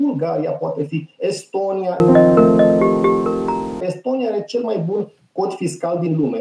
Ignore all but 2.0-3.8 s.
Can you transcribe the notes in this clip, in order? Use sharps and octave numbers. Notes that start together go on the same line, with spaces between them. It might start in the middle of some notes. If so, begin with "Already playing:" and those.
Already playing: D#3 F3 A#4
C4
D#5
A3 A#4
D#5
G4
G4
A#4
A#5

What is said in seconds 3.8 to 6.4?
Estonia are cel mai bun cod fiscal din lume.